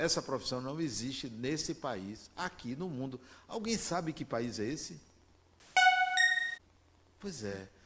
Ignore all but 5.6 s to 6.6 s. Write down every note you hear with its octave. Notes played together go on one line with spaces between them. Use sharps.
F#5
A#6